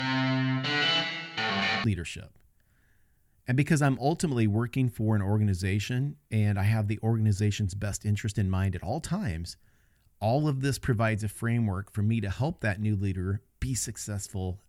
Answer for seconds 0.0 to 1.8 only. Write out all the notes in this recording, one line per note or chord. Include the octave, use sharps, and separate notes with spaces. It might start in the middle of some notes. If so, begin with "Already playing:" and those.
Already playing: C3
D3
E3
A2
G2
A2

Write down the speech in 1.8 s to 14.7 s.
leadership. And because I'm ultimately working for an organization and I have the organization's best interest in mind at all times, all of this provides a framework for me to help that new leader be successful